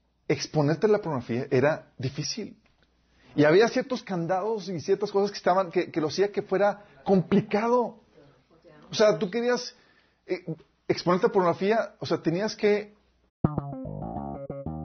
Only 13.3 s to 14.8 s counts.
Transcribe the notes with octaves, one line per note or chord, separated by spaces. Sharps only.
D3
C#3
C4
G1
A1
C#2
C#3
C#3
D#2